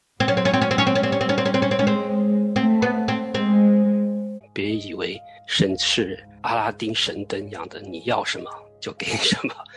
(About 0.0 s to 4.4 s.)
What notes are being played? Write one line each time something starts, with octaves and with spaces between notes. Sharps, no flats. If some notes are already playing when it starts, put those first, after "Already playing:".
F#3 C4
C#4
C4
C#4
C4
C#4
C4
C#4
C4
C#4
G3 C4
C#4
C4
C#4
C4
C#4
C4
C#4
C4
G#3 C#4
C4
A3 C4
B3
C4
G#3 C4